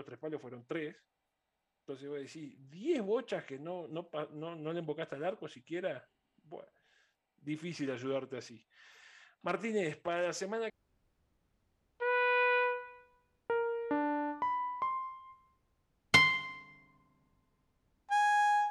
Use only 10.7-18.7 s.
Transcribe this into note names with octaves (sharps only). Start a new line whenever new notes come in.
B4
A#4
D4
B5
C6
C6
G#5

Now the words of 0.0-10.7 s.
tres palos, fueron tres. Entonces voy a decir, 10 bochas que no, no, no, le embocaste al arco siquiera. Bueno, difícil ayudarte así. Martínez, para la semana